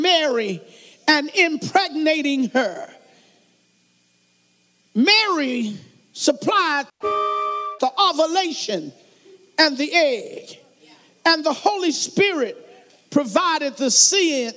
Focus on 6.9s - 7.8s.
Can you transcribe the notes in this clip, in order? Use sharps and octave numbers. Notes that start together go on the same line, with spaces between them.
G#4 D#5 D6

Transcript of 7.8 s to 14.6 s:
the ovulation and the egg, and the Holy Spirit provided the seed,